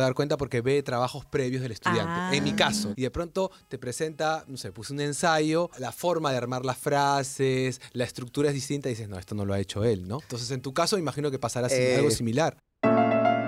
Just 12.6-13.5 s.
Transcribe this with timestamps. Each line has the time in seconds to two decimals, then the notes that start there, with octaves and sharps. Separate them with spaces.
12.83 A#2 A3 C#4 E5
12.97 F5
13.11 E5
13.25 F5